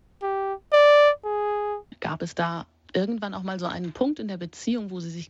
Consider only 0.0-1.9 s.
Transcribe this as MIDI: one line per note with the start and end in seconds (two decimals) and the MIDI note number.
0.22 0.53 67
0.72 1.11 74
1.24 1.79 68